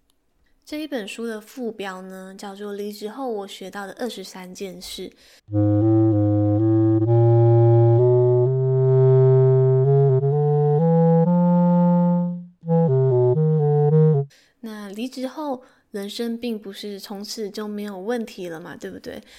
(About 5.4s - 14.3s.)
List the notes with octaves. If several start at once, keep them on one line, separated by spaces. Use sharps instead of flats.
G#2
A2
G#2
A2
A2
A#2
B2
C3
C#3
C3
C#3
D3
E3
F3
E3
C3
B2
D#3
D3
D#3
C#3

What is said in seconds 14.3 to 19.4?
那离职后，人生并不是从此就没有问题了嘛，对不对？